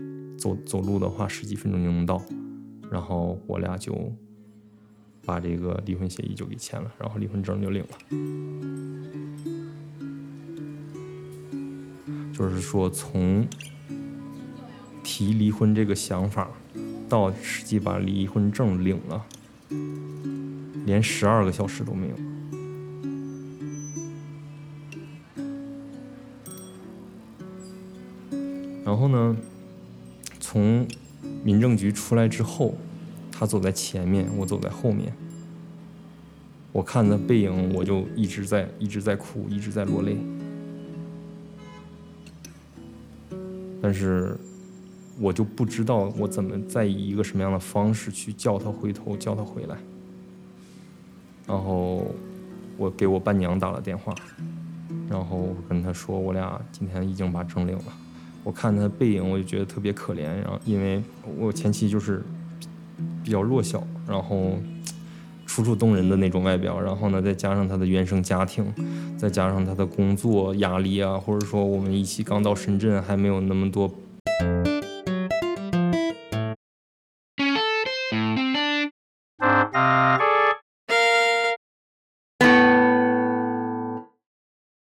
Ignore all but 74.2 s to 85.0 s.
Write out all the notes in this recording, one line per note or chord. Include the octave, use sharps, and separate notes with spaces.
E5
F2
D4
G4
F#3
E5
F4
G3
F3
E4
A#4
A2
C#4
A4
C5
A2
C4
D4
G#2 C4 D4 C5
C3 C4 D#5 F5 A#6
G#4 A4 D5 C#6
A#4 F5
A2 B3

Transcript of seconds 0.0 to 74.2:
走走路的话十几分钟就能到。然后我俩就把这个离婚协议就给签了，然后离婚证就领了。就是说，从提离婚这个想法到实际把离婚证领了，连十二个小时都没有。然后呢，从。民政局出来之后，他走在前面，我走在后面。我看他背影，我就一直在一直在哭，一直在落泪。但是，我就不知道我怎么再以一个什么样的方式去叫他回头，叫他回来。然后，我给我伴娘打了电话，然后跟他说，我俩今天已经把证领了。我看他背影，我就觉得特别可怜。然后因为我前妻就是比较弱小，然后楚楚动人的那种外表，然后呢再加上他的原生家庭，再加上他的工作压力啊，或者说我们一起刚到深圳，还没有那么多